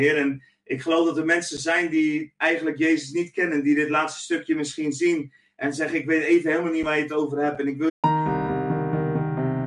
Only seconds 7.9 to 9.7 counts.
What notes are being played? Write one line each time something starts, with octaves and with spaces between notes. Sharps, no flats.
D#3 A#5
C2
C2
D#3
D#3
D#3
C3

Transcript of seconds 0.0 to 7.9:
Heer. En ik geloof dat er mensen zijn die eigenlijk Jezus niet kennen, die dit laatste stukje misschien zien en zeggen: Ik weet even helemaal niet waar je het over hebt en ik wil